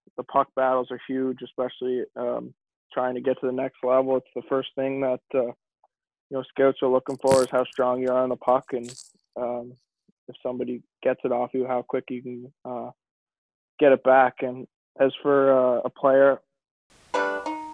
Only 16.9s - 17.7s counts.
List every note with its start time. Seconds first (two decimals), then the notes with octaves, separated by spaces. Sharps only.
17.14 G3 A3 D4 B4
17.46 D#4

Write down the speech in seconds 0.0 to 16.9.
the puck battles are huge, especially um, trying to get to the next level. It's the first thing that uh, you know scouts are looking for is how strong you are on the puck, and um, if somebody gets it off you, how quick you can uh, get it back. And as for uh, a player,